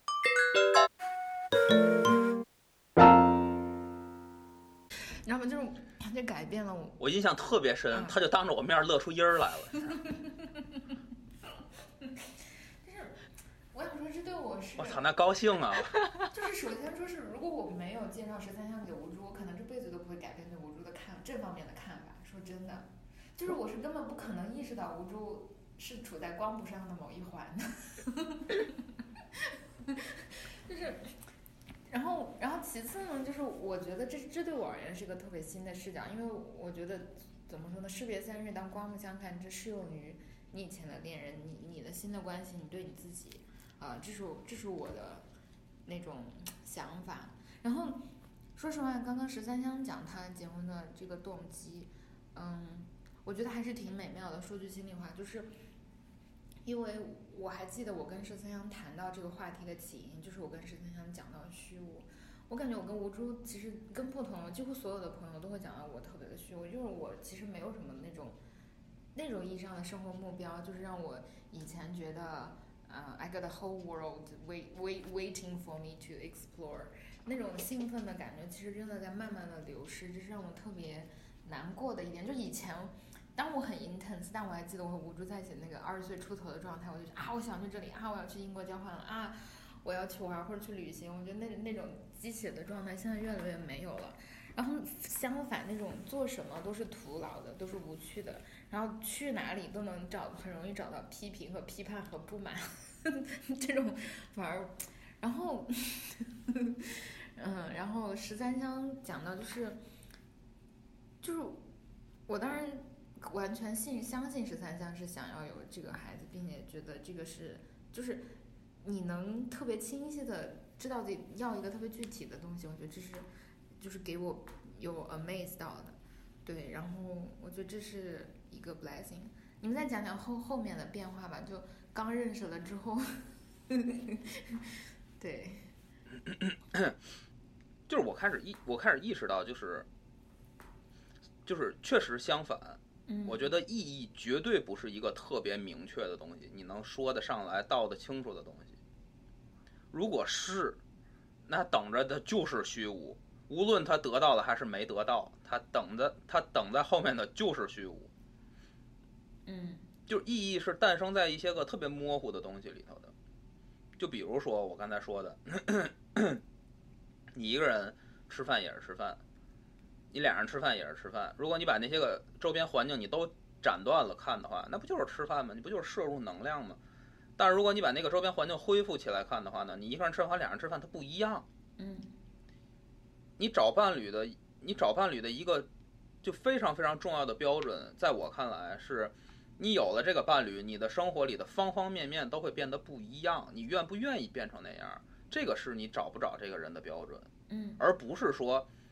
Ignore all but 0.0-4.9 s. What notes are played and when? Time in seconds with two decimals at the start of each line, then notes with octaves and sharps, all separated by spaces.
0.08 D6
0.24 B4 A#6 C7
0.36 F#6 G#6
0.54 G4 B4 D5 F6
0.74 E5 F5 G#5 C6 E6 G#6
1.01 F#5
1.52 A#4 B4 C#5
1.69 F3 A3 B4 D5
2.05 G3 A3 A#3 C6
2.97 F2 A#4 F5 A5 A#5 E6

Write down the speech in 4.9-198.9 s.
知道吗？就是就改变了我。我印象特别深，他就当着我面乐出音儿来了。我想说，这对我是我操，那高兴啊！就是首先说是，如果我没有介绍十三香给吴珠，我可能这辈子都不会改变对吴珠的看这方面的看法。说真的，就是我是根本不可能意识到吴珠是处在光谱上的某一环的。就是，然后，然后其次呢，就是我觉得这这对我而言是一个特别新的视角，因为我觉得怎么说呢？士别三日，当刮目相看，这适用于你以前的恋人，你你的新的关系，你对你自己。啊，这是这是我的那种想法。然后，说实话，刚刚十三香讲他结婚的这个动机，嗯，我觉得还是挺美妙的。说句心里话，就是因为我还记得我跟十三香谈到这个话题的起因，就是我跟十三香讲到虚无。我感觉我跟吴珠其实跟不同，几乎所有的朋友都会讲到我特别的虚无，就是我其实没有什么那种那种意义上的生活目标，就是让我以前觉得。啊，I got the whole world wait wait waiting for me to explore，那种兴奋的感觉其实真的在慢慢的流失，这是让我特别难过的一点。就以前，当我很 intense，但我还记得我和吴珠在一起那个二十岁出头的状态，我就觉得啊，我想去这里啊，我要去英国交换了啊，我要去玩或者去旅行。我觉得那那种激起的状态现在越来越没有了。然后相反，那种做什么都是徒劳的，都是无趣的。然后去哪里都能找，很容易找到批评和批判和不满，这种反而，然后，嗯，然后十三香讲到就是，就是我当然完全信相信十三香是想要有这个孩子，并且觉得这个是就是你能特别清晰的知道自己要一个特别具体的东西，我觉得这是。就是给我 有 amaze 到的，对，然后我觉得这是一个 blessing。你们再讲讲后后面的变化吧，就刚认识了之后，对，就是我开始意我开始意识到，就是就是确实相反，嗯，我觉得意义绝对不是一个特别明确的东西，你能说得上来、道得清楚的东西。如果是，那等着的就是虚无，无论他得到了还是没得到，他等着他等在后面的就是虚无。嗯就意义是诞生在一些个特别模糊的东西里头的，就比如说我刚才说的，你一个人吃饭也是吃饭，你俩人吃饭也是吃饭。如果你把那些个周边环境你都斩断了看的话，那不就是吃饭吗？你不就是摄入能量吗？但是如果你把那个周边环境恢复起来看的话呢，你一个人吃饭和俩人吃饭它不一样。嗯你找伴侣的，你找伴侣的一个就非常非常重要的标准，在我看来是，你有了这个伴侣，你的生活里的方方面面都会变得不一样。你愿不愿意变成那样，这个是你找不找这个人的标准，嗯而不是说，